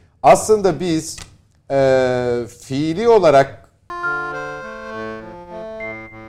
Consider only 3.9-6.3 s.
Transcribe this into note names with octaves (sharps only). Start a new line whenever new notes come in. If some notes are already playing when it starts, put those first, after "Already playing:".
Already playing: F4
D3 F6
C5
A3
A2
F3
A3
A2 C7
A2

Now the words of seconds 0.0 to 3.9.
Aslında biz e, fiili olarak